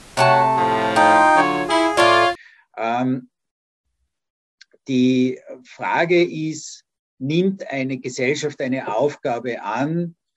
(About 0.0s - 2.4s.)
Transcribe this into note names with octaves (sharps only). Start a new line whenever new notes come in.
C3 A3 F#4 C#5 F#5 A5
A2 F3
D#4 F4 G5
D3 F#3 C#5
E4 G#4
A2 F4 A4 C#5 D5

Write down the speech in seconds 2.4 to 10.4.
Ähm, die Frage ist, nimmt eine Gesellschaft eine Aufgabe an